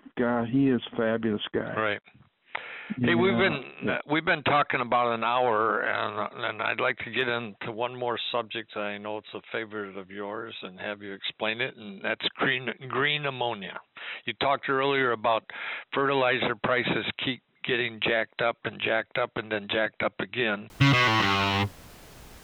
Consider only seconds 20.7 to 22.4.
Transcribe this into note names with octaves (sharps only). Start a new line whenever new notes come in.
C#3
B2
A2
G2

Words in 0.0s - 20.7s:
God, he is a fabulous guy. Right. Hey, we've been we've been talking about an hour, and and I'd like to get into one more subject. I know it's a favorite of yours, and have you explain it. And that's green green ammonia. You talked earlier about fertilizer prices keep getting jacked up and jacked up and then jacked up again.